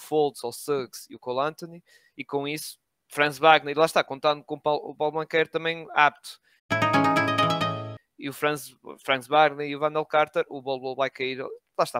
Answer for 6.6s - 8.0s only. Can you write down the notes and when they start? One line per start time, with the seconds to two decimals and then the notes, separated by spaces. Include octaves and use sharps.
6.71 A2 E4
6.82 D#4
6.93 E3 G#3 C#4
7.04 D#4
7.16 A2 E4
7.28 D#5
7.38 E3 G#3 D#5
7.50 E5
7.61 A2 D#5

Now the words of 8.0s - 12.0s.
e o Franz, Franz Wagner e o Vandal Carter, o Bol vai cair, lá está,